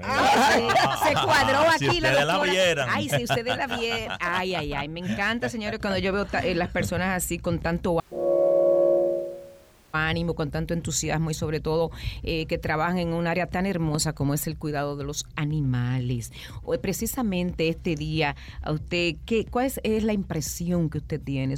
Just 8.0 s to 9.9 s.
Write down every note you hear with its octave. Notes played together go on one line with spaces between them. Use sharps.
D#2 F3 F4 B4 C#5 D#5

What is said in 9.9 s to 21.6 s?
ánimo, con tanto entusiasmo y sobre todo eh, que trabajan en un área tan hermosa como es el cuidado de los animales. Hoy, precisamente este día, a usted, ¿qué, ¿cuál es, es la impresión que usted tiene